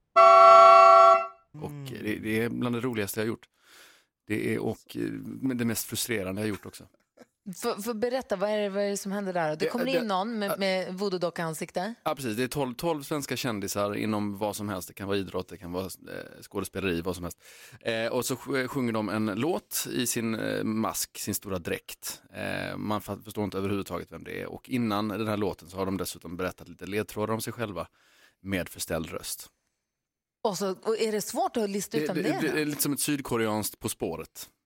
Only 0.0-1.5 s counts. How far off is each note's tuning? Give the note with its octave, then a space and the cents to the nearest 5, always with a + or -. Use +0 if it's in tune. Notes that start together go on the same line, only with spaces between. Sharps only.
G4 -40 E5 +35 C#6 +20